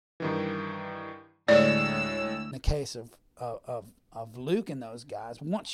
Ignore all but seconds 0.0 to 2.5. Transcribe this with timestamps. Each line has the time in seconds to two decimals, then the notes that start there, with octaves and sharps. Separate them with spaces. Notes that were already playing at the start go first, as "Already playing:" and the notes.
0.20 G2 D#3 E3
1.48 D2 A2 G#3 C#5 D5 E6